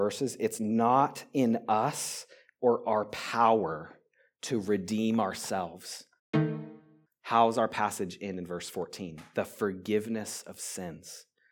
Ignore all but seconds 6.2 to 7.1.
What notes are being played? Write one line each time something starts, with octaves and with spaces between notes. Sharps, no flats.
D#3 A3 D#4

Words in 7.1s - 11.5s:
How's our passage in in verse 14? The forgiveness of sins.